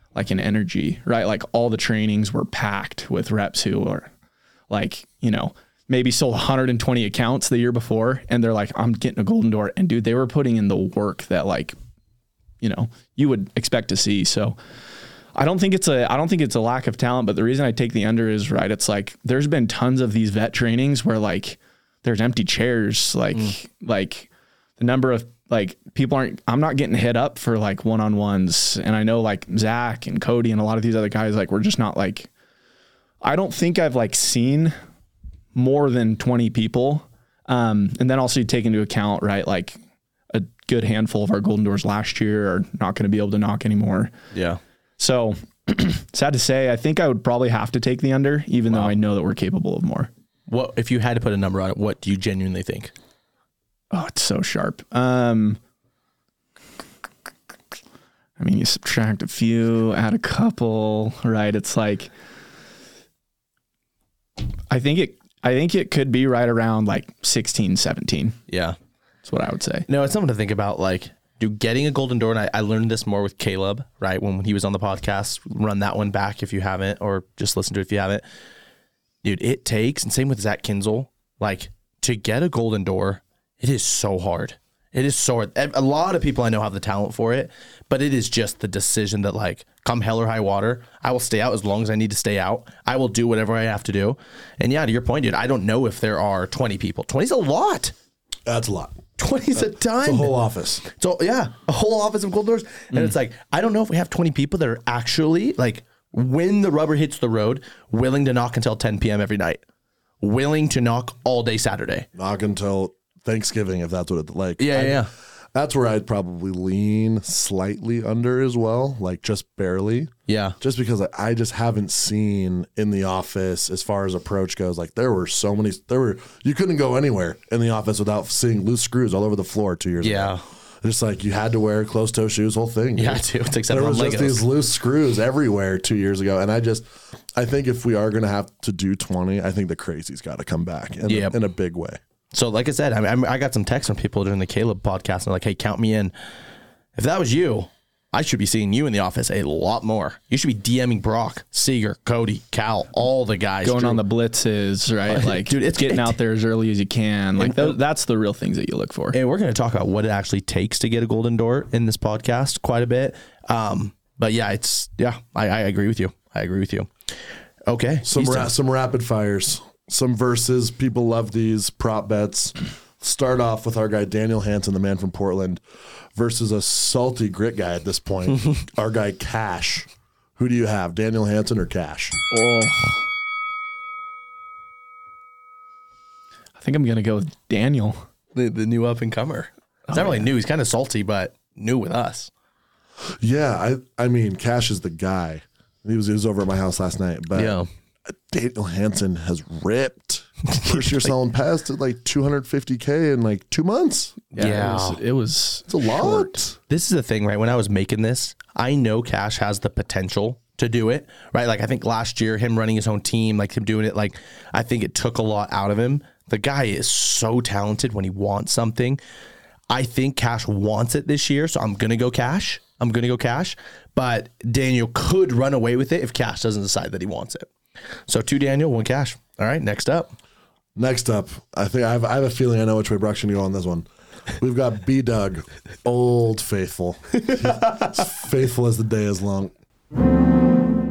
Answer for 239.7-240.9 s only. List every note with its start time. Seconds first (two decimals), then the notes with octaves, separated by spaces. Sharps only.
239.95 D2 D#3 F3 A3 B3 C4